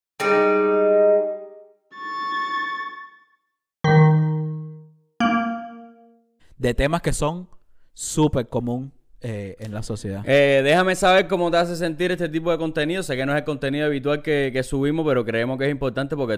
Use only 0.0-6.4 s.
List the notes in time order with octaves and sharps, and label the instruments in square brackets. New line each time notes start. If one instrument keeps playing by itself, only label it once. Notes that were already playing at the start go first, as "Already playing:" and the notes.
[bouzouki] G3 G#3 D#4
[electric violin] C#6 A6
[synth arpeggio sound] D#3
A#3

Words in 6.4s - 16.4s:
de temas que son súper común eh, en la sociedad. Eh, déjame saber cómo te hace sentir este tipo de contenido. Sé que no es el contenido habitual que, subimos, pero creemos que es importante porque